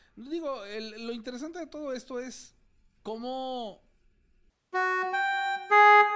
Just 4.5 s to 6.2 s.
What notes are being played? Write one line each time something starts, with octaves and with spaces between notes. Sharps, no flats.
F#4
G5
G#4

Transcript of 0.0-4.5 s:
digo, lo interesante de todo esto es cómo